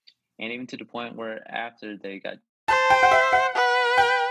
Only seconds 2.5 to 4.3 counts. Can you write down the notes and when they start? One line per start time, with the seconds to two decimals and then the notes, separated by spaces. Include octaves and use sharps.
2.68 C5 A5
2.90 G5
3.03 F#5
3.11 E5
3.33 F#5
3.55 B4
3.98 G5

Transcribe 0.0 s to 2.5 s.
And even to the point where after they got